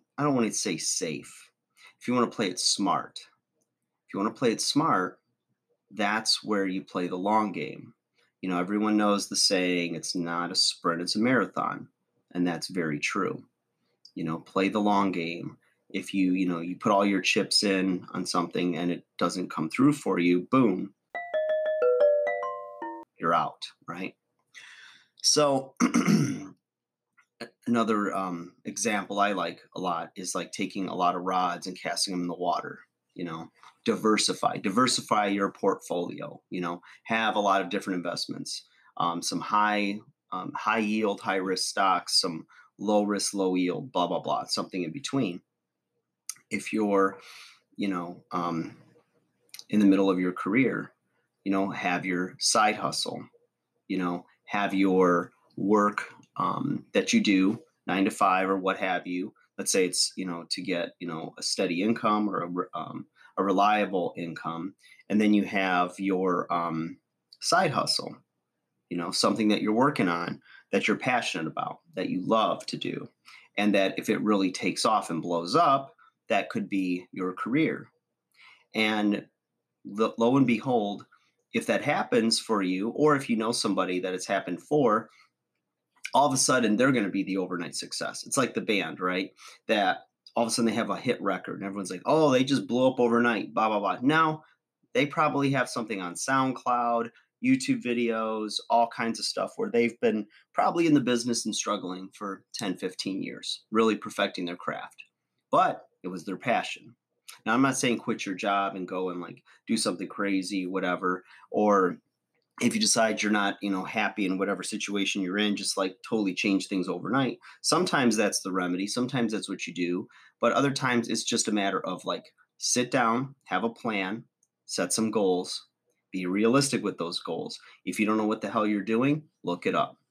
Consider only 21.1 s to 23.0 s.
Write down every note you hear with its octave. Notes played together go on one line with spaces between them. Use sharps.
F5
D#5
D#5
D#5
B4
D5
F5
C6
E4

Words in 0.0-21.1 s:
I don't want to say safe, if you want to play it smart, if you want to play it smart, that's where you play the long game. You know, everyone knows the saying, it's not a sprint, it's a marathon. And that's very true. You know, play the long game. If you, you know, you put all your chips in on something and it doesn't come through for you, boom,